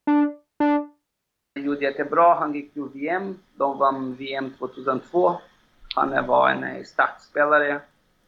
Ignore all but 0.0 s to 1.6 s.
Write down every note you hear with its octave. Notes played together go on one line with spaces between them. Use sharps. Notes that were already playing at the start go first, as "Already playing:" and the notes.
D4
D4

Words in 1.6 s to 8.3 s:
gjorde jättebra, han gick till VM. De vann VM 2002. Han var en startspelare.